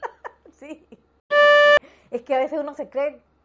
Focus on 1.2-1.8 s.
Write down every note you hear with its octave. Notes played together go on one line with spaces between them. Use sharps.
D5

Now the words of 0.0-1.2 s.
sí,